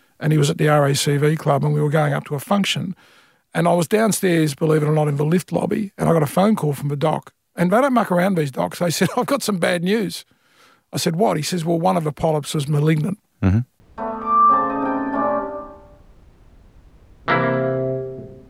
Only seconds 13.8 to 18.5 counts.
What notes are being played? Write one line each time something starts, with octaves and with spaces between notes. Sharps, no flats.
A3 B3 C#5
D6
C#3 C4 A5
D#4 D#5
C3 G5
C3 A3 C#4 D4
C3 E3 A#3 E4